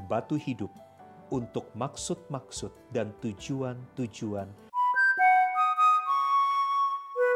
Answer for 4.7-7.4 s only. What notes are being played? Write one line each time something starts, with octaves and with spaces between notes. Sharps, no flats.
B5
G6
F#5
D#6
D#6
C#6
B4